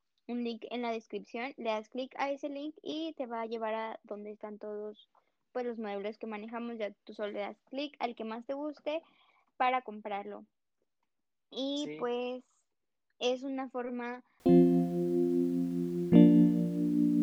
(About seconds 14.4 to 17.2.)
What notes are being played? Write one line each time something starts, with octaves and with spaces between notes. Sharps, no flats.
F3 C4 F4
F3 A#3 D4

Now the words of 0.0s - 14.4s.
un link en la descripción. Le das clic a ese link y te va a llevar a donde están todos pues, los muebles que manejamos. Ya tú solo le das clic al que más te guste para comprarlo. Y Sí, pues es una forma